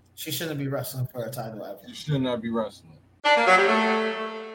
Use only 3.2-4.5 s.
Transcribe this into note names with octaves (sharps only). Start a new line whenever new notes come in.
D4
A#3
F#3
G3
A3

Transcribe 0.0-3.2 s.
She shouldn't be wrestling for a title ever. She should not be wrestling.